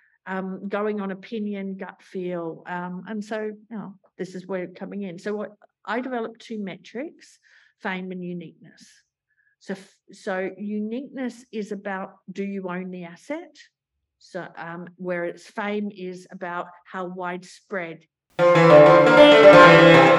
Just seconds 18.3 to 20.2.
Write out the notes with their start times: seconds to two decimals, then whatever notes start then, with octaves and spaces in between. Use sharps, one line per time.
18.39 F3
18.55 E3
18.70 D3
18.86 F3
19.06 A#3
19.17 D4
19.32 A3
19.43 G3
19.53 F3
19.63 E3
19.79 E3
19.94 C3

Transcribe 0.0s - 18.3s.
um, going on opinion, gut feel. Um, and so, you know, this is where coming in. So what I developed two metrics, fame and uniqueness. So, so uniqueness is about do you own the asset? So, um, whereas fame is about how widespread